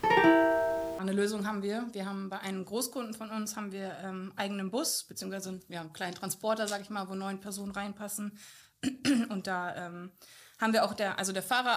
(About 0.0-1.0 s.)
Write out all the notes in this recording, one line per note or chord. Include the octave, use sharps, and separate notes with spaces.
A4
A#4
G4
E4